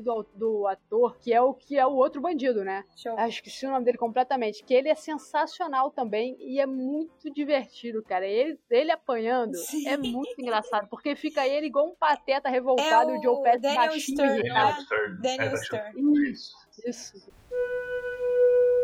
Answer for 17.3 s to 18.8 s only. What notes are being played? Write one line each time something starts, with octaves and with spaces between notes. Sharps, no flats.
B4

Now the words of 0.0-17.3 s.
do, do ator, que é o que é o outro bandido, né? Show. Ah, esqueci o nome dele completamente. Que ele é sensacional também e é muito divertido, cara. Ele, ele apanhando Sim. é muito engraçado, porque fica ele igual um pateta revoltado É e o Joe o Pesci Daniel baixinho Stern, e não irritado. é? Stern. Daniel É, Stern. Isso. Isso,